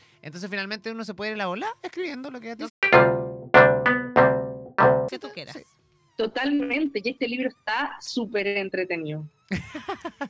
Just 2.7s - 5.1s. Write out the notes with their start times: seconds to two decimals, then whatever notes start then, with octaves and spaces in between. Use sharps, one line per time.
2.83 G4
2.93 D2 C3 G3 F4
3.54 D2 C3 G3 D4
3.86 B3
4.16 D2 C3 G3 C4
4.78 D2 C3 G3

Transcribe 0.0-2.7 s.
Entonces finalmente uno se puede ir a la bola escribiendo lo que a ti Lo